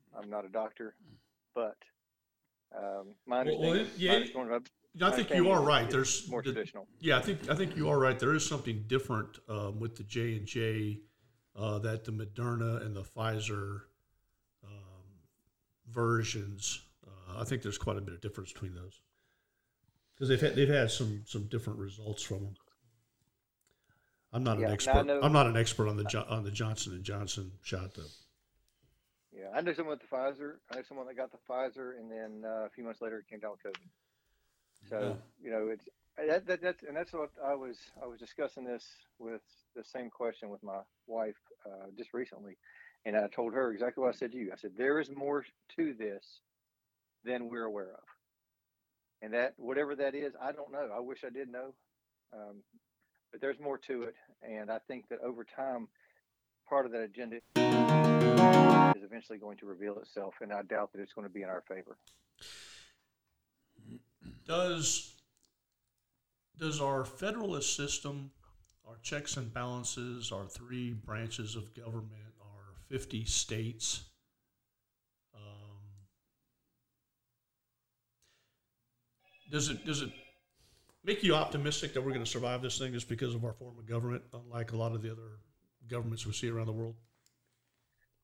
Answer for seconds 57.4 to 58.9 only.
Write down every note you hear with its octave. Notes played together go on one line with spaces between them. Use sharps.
B2 D#4
A#3
D#3
A#3
B2
F#3 A#3
D#3 C#4
F#3 A#3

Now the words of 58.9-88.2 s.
is eventually going to reveal itself, and I doubt that it's going to be in our favor. Does does our federalist system, our checks and balances, our three branches of government, our fifty states, um, does it does it make you optimistic that we're going to survive this thing just because of our form of government, unlike a lot of the other governments we see around the world?